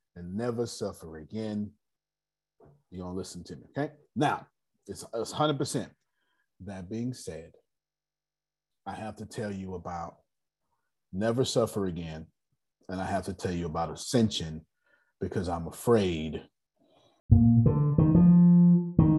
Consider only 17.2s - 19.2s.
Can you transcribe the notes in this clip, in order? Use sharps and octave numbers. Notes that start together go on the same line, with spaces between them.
A#2
D3
D#3
F3
D#3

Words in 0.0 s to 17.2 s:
and never suffer again, you're gonna listen to me. Okay. Now it's, it's 100%. That being said, I have to tell you about never suffer again. And I have to tell you about ascension because I'm afraid